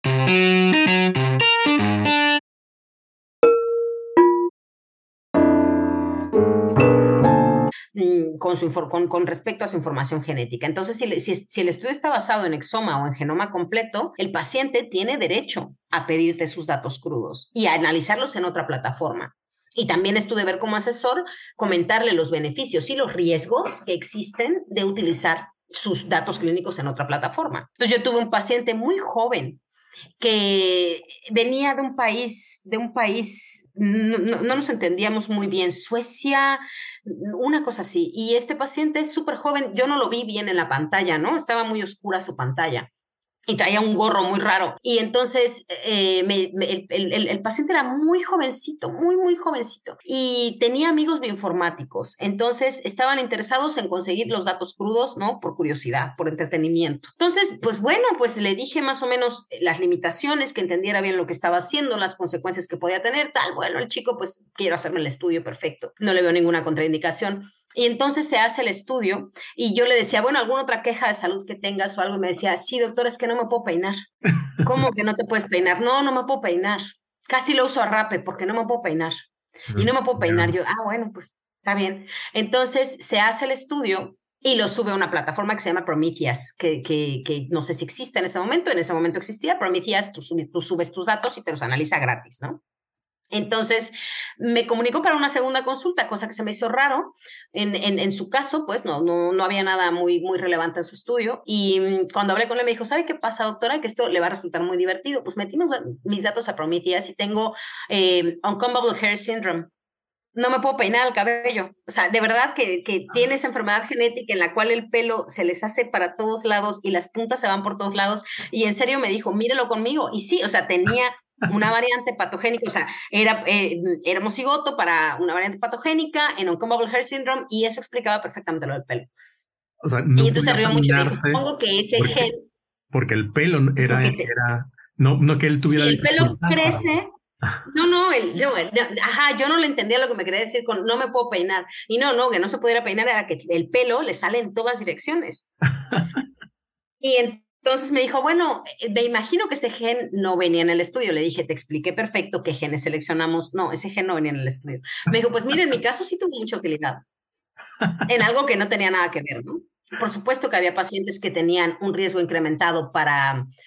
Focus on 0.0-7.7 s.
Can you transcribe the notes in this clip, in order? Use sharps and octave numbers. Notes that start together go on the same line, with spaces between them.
C3
F#3
D#4
F#3
C3
A#4
D4
G#2
D4
A#4
F4
F2 D4 E4 D#5
G#2 G#3 A3
B1 D4 G#4 A#4 B4 E7
B1 A#2 D3 C5 G#5 A5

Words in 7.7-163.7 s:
mm, con, su, con, con, respecto a su información genética. Entonces, si, si, si el estudio está basado en exoma o en genoma completo, el paciente tiene derecho a pedirte sus datos crudos y a analizarlos en otra plataforma. Y también es tu deber como asesor comentarle los beneficios y los riesgos que existen de utilizar sus datos clínicos en otra plataforma. Entonces yo tuve un paciente muy joven que venía de un país, de un país, no, no nos entendíamos muy bien, Suecia, una cosa así. Y este paciente es súper joven, yo no lo vi bien en la pantalla, ¿no? Estaba muy oscura su pantalla y traía un gorro muy raro. Y entonces eh, el, paciente era muy jovencito, muy, muy jovencito. Y tenía amigos bioinformáticos. Entonces estaban interesados en conseguir los datos crudos, ¿no? Por curiosidad, por entretenimiento. Entonces, pues bueno, pues le dije más o menos las limitaciones, que entendiera bien lo que estaba haciendo, las consecuencias que podía tener, tal. Bueno, el chico, pues quiero hacerme el estudio perfecto. No le veo ninguna contraindicación. Y entonces se hace el estudio y yo le decía, bueno, ¿alguna otra queja de salud que tengas o algo? Y me decía, sí, doctor, es que no me puedo peinar. ¿Cómo que no te puedes peinar? No, no me puedo peinar. Casi lo uso a rape porque no me puedo peinar. Y no me puedo peinar. Yo, ah, bueno, pues está bien. Entonces se hace el estudio y lo sube a una plataforma que se llama Prometheus, que, que, que, no sé si existe en ese momento, en ese momento existía. Prometheus, tú, tú subes tus datos y te los analiza gratis, ¿no? Entonces me comunicó para una segunda consulta, cosa que se me hizo raro. En, en, su caso, pues no, no, no había nada muy, muy relevante en su estudio. Y mm, cuando hablé con él, me dijo: ¿Sabe qué pasa, doctora? Que esto le va a resultar muy divertido. Pues metimos mis datos a Prometheus y tengo eh, Uncombable Hair Syndrome. No me puedo peinar el cabello. O sea, de verdad que, que tiene esa enfermedad genética en la cual el pelo se les hace para todos lados y las puntas se van por todos lados. Y en serio me dijo: Mírelo conmigo. Y sí, o sea, tenía una variante patogénica, o sea, era, eh, era mosigoto para una variante patogénica en Uncombable Hair Syndrome y eso explicaba perfectamente lo del pelo. O sea, no y entonces se rió mucho y dijo, supongo que ese porque, gen... Porque el pelo era, era no, no que él tuviera... Si el pelo crece... No, no, el, no, ajá, yo no le entendía lo que me quería decir con no me puedo peinar. Y no, no, que no se pudiera peinar era que el pelo le sale en todas direcciones. y en, entonces me dijo, bueno, eh, me imagino que este gen no venía en el estudio. Le dije, te expliqué perfecto qué genes seleccionamos. No, ese gen no venía en el estudio. Me dijo, pues mire, en mi caso sí tuvo mucha utilidad en algo que no tenía nada que ver, ¿no? Por supuesto que había pacientes que tenían un riesgo incrementado para,